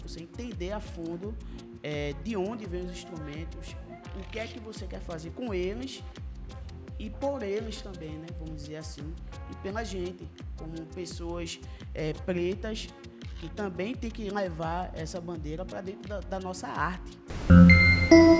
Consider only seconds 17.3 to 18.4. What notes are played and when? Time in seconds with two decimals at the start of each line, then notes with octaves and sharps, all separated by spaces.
17.50 F2
17.70 C7
18.11 E4